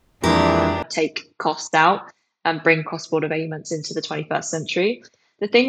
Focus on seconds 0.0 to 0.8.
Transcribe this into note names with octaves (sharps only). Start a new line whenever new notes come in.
F2 A#2 E3 G#3 D4 G4 A#4